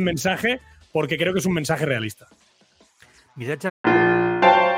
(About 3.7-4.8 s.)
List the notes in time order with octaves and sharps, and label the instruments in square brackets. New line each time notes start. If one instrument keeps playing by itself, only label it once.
[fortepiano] A#1 F4
F#3 C5 F5 G5 A5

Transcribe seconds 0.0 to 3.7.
mensaje porque creo que es un mensaje realista. Missatge